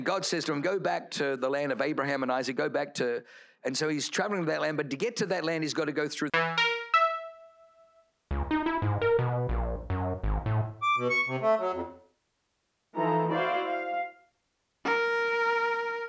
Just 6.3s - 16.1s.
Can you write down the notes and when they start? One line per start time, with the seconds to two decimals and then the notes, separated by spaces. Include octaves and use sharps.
6.34 E3
6.58 A#4
6.94 E5
8.31 C#2
8.51 D#4
8.66 E4
8.82 G#2
9.02 A#4
9.19 B2
9.49 A#1
9.90 F#2
10.24 G#1
10.46 A2
10.82 D6
10.96 B2
11.10 C#6
11.27 C3
11.41 A3
11.59 F#3
11.73 F2
12.96 E3 F3 D#4 A4 A#5
13.30 E4 F#4 C5 D5 F5
13.64 F5
14.85 A#4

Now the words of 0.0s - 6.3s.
God says to him, Go back to the land of Abraham and Isaac, go back to and so he's traveling to that land, but to get to that land, he's got to go through